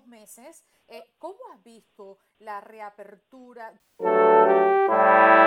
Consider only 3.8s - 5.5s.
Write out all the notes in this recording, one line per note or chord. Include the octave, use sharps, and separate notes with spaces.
G2 F#3 A3 A4
G4
A2 G3 E4